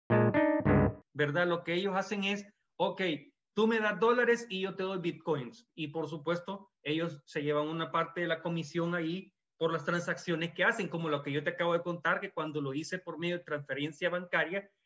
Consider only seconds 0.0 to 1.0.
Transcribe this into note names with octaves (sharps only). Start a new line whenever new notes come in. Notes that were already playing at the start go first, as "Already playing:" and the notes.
A#2 G#3 A5
D4 D#4
C#2 G2 D3 G#3 B3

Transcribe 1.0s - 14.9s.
¿verdad? Lo que ellos hacen es, ok, tú me das dólares y yo te doy bitcoins. Y por supuesto, ellos se llevan una parte de la comisión ahí por las transacciones que hacen, como lo que yo te acabo de contar, que cuando lo hice por medio de transferencia bancaria,